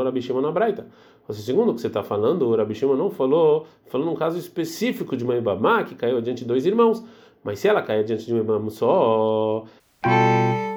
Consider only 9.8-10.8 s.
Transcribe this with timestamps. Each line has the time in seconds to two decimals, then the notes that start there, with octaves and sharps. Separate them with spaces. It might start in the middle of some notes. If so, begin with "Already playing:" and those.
10.04 B2 G3 F4 A4 G5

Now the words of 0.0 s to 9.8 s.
Rabi Shimon na Braita? Seja, segundo o que você está falando, o Rabi Shimon não falou, falou num caso específico de uma Ibamá que caiu diante de dois irmãos, mas se ela cair diante de um Ibam só,